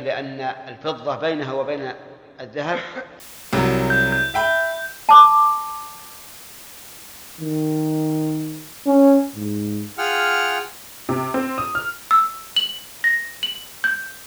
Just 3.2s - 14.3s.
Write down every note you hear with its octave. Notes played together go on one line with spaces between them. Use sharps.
C2 C3 F#3
G6
G6
E5 G5 B5
A5 D6
D#3
C#4
G#2
F4 G#4 F#5 G5 F6
C3
C4
D#6
F6
E6
F#7
A#6
F#7
G6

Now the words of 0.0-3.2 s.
لأن الفضة بينها وبين الذهب